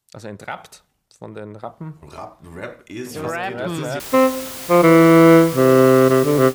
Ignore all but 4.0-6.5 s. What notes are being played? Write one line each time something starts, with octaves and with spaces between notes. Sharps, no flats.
C4
F3
E3
C3
C3
D3
C3